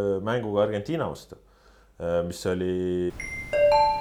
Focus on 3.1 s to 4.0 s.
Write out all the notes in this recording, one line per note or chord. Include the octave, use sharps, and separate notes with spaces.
C7
D5
A5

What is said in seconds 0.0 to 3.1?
mänguga Argentiina vastu Äh, mis oli